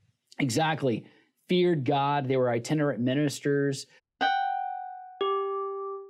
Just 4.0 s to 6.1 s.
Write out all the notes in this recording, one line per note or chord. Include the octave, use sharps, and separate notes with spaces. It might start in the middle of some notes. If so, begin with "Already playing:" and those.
F#5 G5
G4